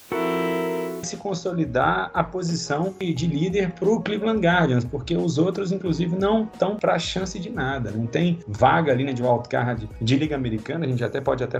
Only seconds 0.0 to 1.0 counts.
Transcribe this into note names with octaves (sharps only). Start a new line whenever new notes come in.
F3 C4 E4 F#4 A4 A#4 F#5